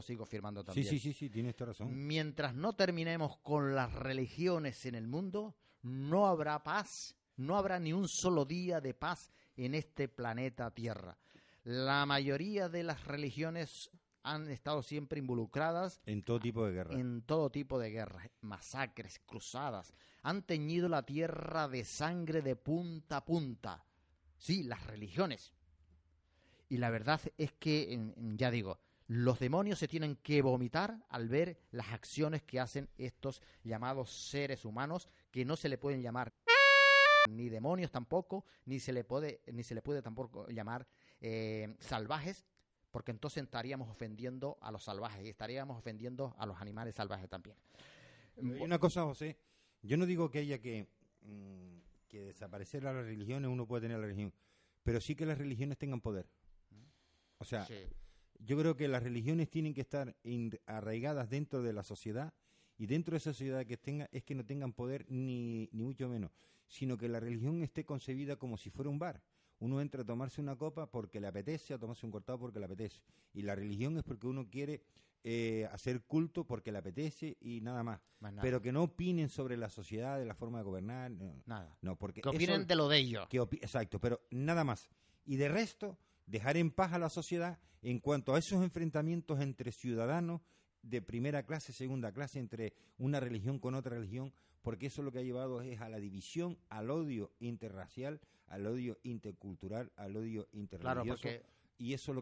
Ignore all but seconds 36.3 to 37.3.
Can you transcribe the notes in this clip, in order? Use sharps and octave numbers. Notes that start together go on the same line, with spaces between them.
A#4
C#5
D5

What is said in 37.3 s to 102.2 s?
ni demonios tampoco, ni se le puede, ni se le puede tampoco llamar eh, salvajes, porque entonces estaríamos ofendiendo a los salvajes y estaríamos ofendiendo a los animales salvajes también. una cosa, José, yo no digo que haya que, mm, que desaparecer las religiones, uno puede tener la religión, pero sí que las religiones tengan poder. O sea, yo creo que las religiones tienen que estar arraigadas dentro de la sociedad y dentro de esa sociedad que tenga es que no tengan poder ni, ni mucho menos, sino que la religión esté concebida como si fuera un bar. Uno entra a tomarse una copa porque le apetece, a tomarse un cortado porque le apetece. Y la religión es porque uno quiere eh, hacer culto porque le apetece y nada más. Pero que no opinen sobre la sociedad, de la forma de gobernar. nada. No, porque que opinen de lo de ellos. exacto, pero nada más. Y de resto, dejar en paz a la sociedad en cuanto a esos enfrentamientos entre ciudadanos de primera clase, segunda clase, entre una religión con otra religión, porque eso lo que ha llevado es a la división, al odio interracial, al odio intercultural, al odio interreligioso. y eso es lo